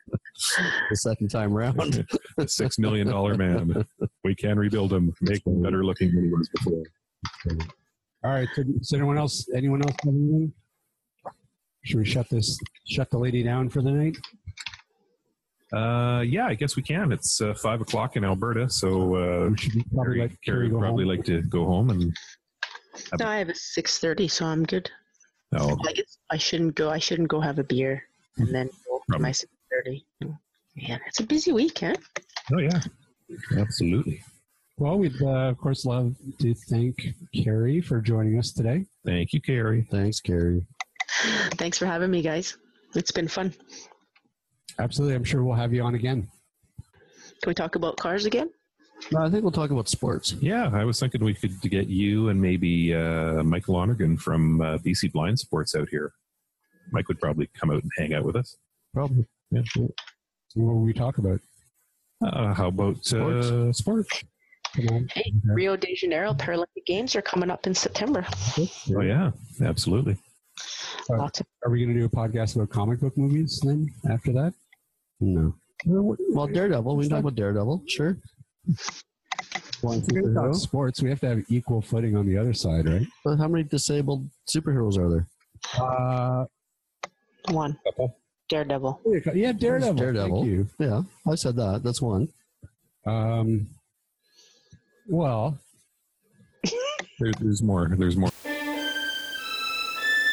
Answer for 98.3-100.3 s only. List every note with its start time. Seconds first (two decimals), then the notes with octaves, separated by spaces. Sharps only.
98.47 D4
98.79 G6
99.43 E6
100.00 A6